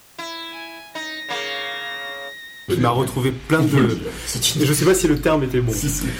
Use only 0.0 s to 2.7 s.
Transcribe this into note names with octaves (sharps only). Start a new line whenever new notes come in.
E4
G#5
D#4 A#6
C#3 A#3